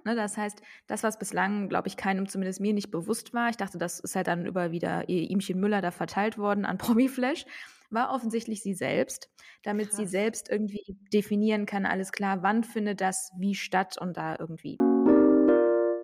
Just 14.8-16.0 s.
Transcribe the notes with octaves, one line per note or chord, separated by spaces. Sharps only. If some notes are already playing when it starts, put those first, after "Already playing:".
Already playing: A#3 C#4 F#4
C4 D#4 G4 A#4 D5
F4 A#4 D5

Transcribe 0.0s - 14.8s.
Ne? Das heißt, das, was bislang, glaube ich, keinem, zumindest mir nicht bewusst war, ich dachte, das ist halt dann über wieder Ihmchen Müller da verteilt worden an Promiflash, war offensichtlich sie selbst, damit Krass. sie selbst irgendwie definieren kann, alles klar, wann findet das wie statt und da irgendwie.